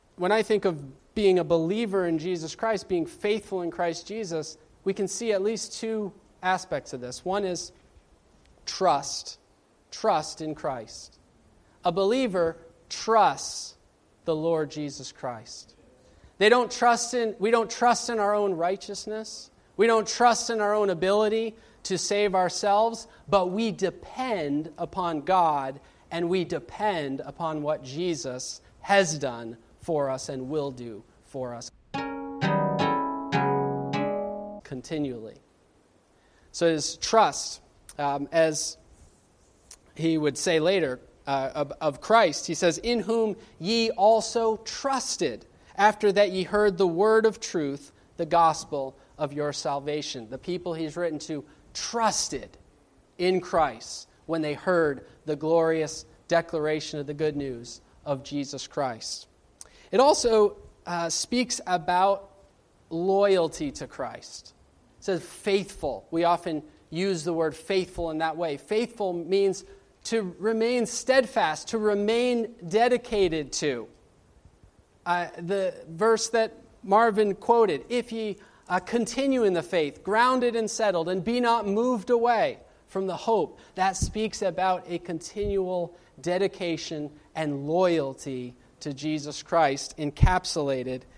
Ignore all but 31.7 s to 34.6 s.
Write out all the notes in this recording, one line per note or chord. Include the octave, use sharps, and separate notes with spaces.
C#4 A#4
D#3 F#3 G3 B3 D#4
C#4 E4 A4 G5 A#5
C#3 F#3 G#3 B3 C#4
G#3 D4 E5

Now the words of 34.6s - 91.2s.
continually. So it is trust, um, as he would say later uh, of, of Christ. He says, In whom ye also trusted, after that ye heard the word of truth, the gospel of your salvation. The people he's written to trusted in Christ when they heard the glorious declaration of the good news of Jesus Christ. It also uh, speaks about loyalty to Christ. It says faithful. We often use the word faithful in that way. Faithful means to remain steadfast, to remain dedicated to. Uh, the verse that Marvin quoted if ye uh, continue in the faith, grounded and settled, and be not moved away from the hope, that speaks about a continual dedication and loyalty to Jesus Christ, encapsulated